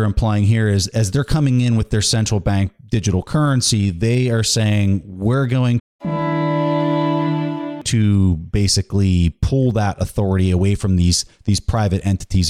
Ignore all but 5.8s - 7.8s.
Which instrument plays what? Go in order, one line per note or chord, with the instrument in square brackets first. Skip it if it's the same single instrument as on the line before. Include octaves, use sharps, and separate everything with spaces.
[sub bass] D#3 [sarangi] D4 [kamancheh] E4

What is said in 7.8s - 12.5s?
to basically pull that authority away from these these private entities